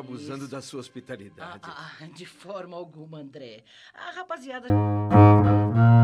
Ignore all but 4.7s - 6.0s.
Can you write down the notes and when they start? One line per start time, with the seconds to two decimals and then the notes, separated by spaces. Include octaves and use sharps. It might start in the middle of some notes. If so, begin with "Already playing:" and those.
Already playing: G#2
5.11 G#2
5.42 G#2
5.72 A#2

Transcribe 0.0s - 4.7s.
abusando isso? da sua hospitalidade. Ah, ah, de forma alguma, André. A rapaziada